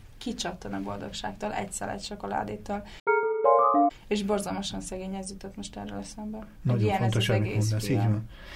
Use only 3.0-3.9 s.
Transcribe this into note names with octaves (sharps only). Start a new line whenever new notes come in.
G#4 A4 A#5 F6 C#7
A4
A#4 C#5 D5 F5 G#5 C6
D6 D#6
D4 F5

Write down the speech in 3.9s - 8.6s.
és borzalmasan szegény ez jutott most erről eszembe. Nagyon ilyen fontos, ez az egész mondasz, így van.